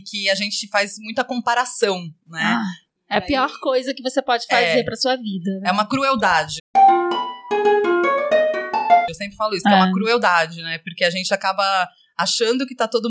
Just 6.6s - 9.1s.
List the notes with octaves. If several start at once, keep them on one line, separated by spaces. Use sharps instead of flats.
G5
F4
B5
G#4
G#4
F4
C#5
D5
D#5
F#4
A5
F5